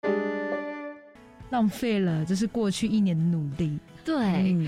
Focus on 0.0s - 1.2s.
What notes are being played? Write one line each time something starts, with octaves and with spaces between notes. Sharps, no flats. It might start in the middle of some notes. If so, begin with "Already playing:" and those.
G3 G#3 D4 G4
D5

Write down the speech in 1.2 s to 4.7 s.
浪费了，就是过去一年的努力。对，